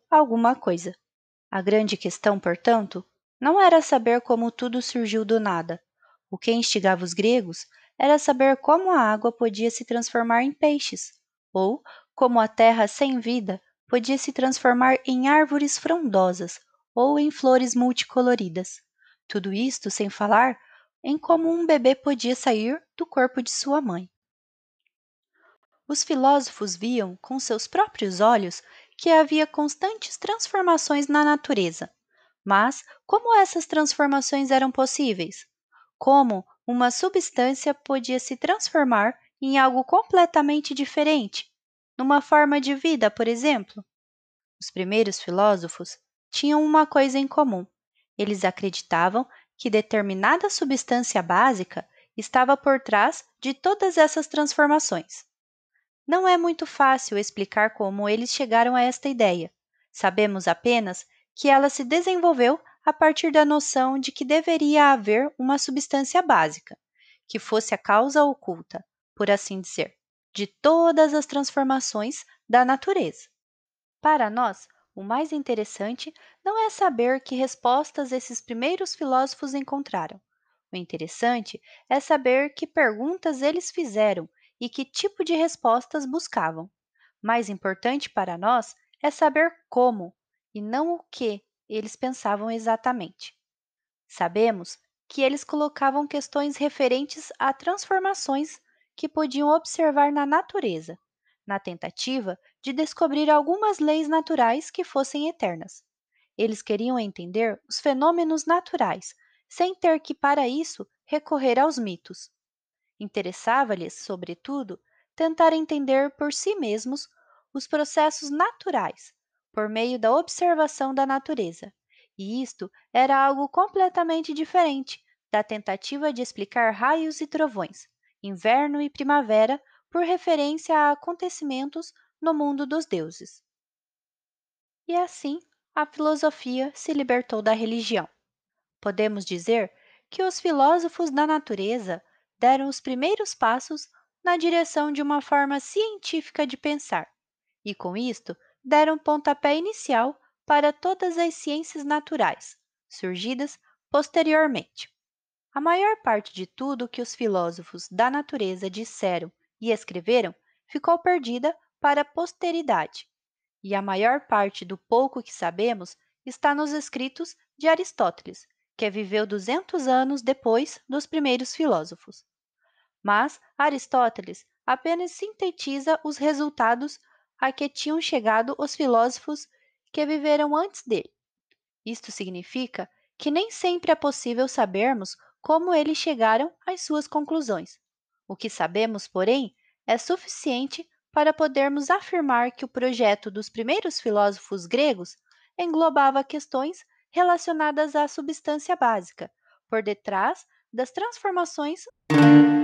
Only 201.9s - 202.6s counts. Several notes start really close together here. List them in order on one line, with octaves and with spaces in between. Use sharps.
D#3 D3 D4 A#3